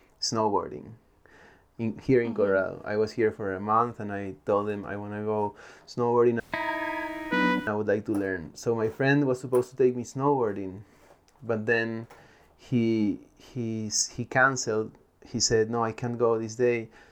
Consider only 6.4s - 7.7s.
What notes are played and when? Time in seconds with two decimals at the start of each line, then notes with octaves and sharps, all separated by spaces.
6.54 D#4 E4 A#5 G#6
7.32 F#3 B3 D4 B4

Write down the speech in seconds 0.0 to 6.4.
snowboarding in, here in mm-hmm. Colorado. I was here for a month and I told them I want to go snowboarding.